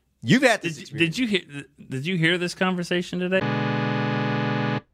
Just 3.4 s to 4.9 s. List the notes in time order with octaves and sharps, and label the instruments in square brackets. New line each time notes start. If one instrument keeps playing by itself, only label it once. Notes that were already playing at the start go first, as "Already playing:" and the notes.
[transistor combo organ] B2 D3 G#3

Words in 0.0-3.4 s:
You've had this. Did, experience. did you hear? Did you hear this conversation today?